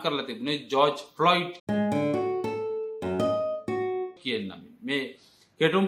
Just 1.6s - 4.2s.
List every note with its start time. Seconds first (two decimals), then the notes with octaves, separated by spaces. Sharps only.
1.69 G#3
1.92 D3
2.14 F#4
2.44 A4
3.02 F#2
3.20 D#5
3.68 F#4